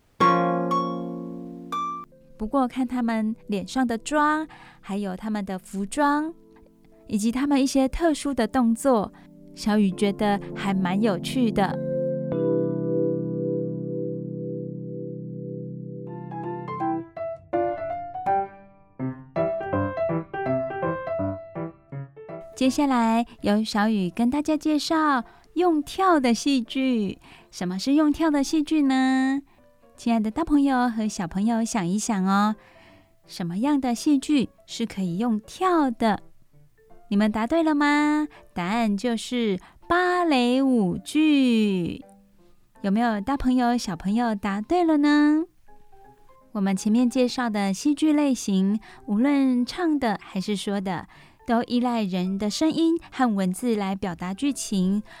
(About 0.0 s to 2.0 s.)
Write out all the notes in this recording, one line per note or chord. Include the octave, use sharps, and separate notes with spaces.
F3 A#3 C#4 C#6
C#6
D6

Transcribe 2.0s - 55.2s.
不过看他们脸上的妆，还有他们的服装，以及他们一些特殊的动作，小雨觉得还蛮有趣的。接下来由小雨跟大家介绍用跳的戏剧。什么是用跳的戏剧呢？亲爱的大朋友和小朋友，想一想哦，什么样的戏剧是可以用跳的？你们答对了吗？答案就是芭蕾舞剧。有没有大朋友、小朋友答对了呢？我们前面介绍的戏剧类型，无论唱的还是说的。都依赖人的声音和文字来表达剧情，